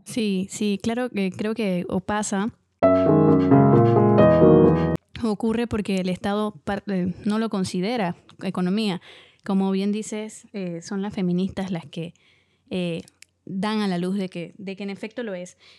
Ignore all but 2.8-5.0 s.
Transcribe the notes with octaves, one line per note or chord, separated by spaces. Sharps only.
F#2 E5
D#3 G#3
F#2
C#3 G#3
A#2
G#3
E2 D#5
D#3 F#3 A#3
E2